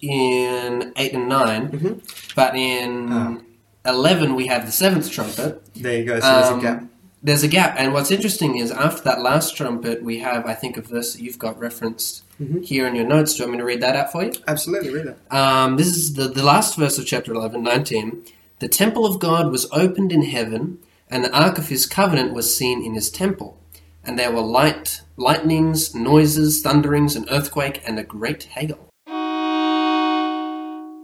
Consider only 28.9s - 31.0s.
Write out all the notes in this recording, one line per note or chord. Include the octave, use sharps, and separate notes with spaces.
D#4 F#4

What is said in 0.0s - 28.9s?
in 8 and 9, Mhm. but in Ah. 11 we have the seventh trumpet. There you go. So there's a Um, gap. There's a gap, and what's interesting is after that last trumpet, we have, I think, a verse that you've got referenced Mhm. here in your notes. Do you want me to read that out for you? Absolutely, read that. Um, this is the, the last verse of chapter 11, 19. The temple of God was opened in heaven, and the ark of his covenant was seen in his temple. And there were light, lightnings, noises, thunderings, an earthquake, and a great hail.